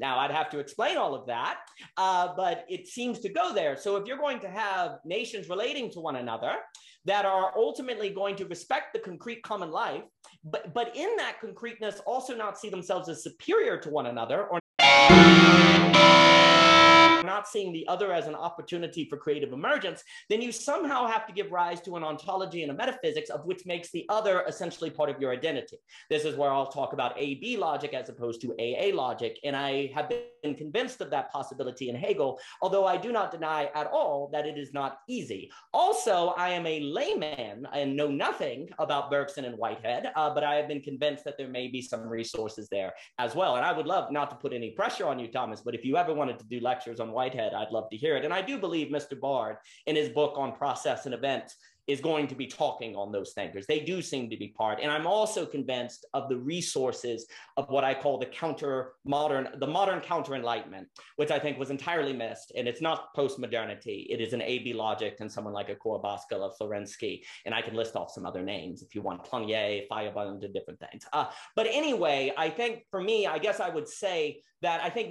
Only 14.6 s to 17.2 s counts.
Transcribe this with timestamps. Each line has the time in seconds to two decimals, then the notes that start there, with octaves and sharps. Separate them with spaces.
14.80 F5 G#5
15.10 E3 F#3 F4 A4
15.94 E4 D5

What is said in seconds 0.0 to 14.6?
Now, I'd have to explain all of that, uh, but it seems to go there. So if you're going to have nations relating to one another, that are ultimately going to respect the concrete common life, but, but in that concreteness, also not see themselves as superior to one another or